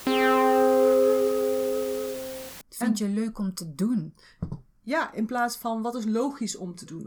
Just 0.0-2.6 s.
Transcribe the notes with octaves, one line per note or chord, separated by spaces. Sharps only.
C4 G#4